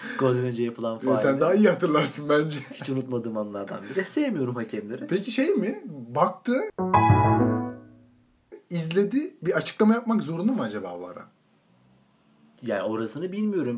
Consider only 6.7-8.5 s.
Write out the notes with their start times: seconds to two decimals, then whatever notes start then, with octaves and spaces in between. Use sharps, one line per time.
6.79 F#3
6.94 A2 G#5 B5
7.09 B1
7.24 A2
7.39 B3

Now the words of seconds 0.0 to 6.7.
golden önce yapılan faal. sen daha iyi hatırlarsın bence. Hiç unutmadığım anlardan biri. Sevmiyorum hakemleri. Peki şey mi? Baktı,